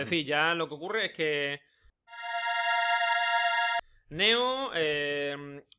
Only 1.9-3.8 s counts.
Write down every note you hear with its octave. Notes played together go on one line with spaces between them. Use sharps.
F5 A#5 G#6